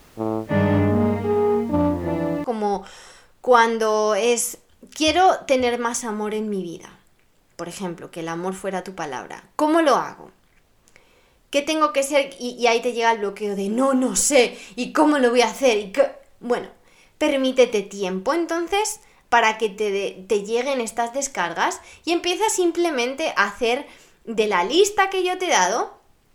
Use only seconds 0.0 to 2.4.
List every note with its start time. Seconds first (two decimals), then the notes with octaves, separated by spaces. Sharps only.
0.18 A2
0.50 G2 D#3 G#3 D4
0.88 A#3
1.25 G#4
1.70 F2 D4
2.03 E3 D4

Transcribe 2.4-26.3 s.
Como cuando es, quiero tener más amor en mi vida. Por ejemplo, que el amor fuera tu palabra. ¿Cómo lo hago? ¿Qué tengo que ser? Y, ahí te llega el bloqueo de no, no sé. ¿Y cómo lo voy a hacer? ¿Y Bueno, permítete tiempo entonces para que te, te lleguen estas descargas y empieza simplemente a hacer de la lista que yo te he dado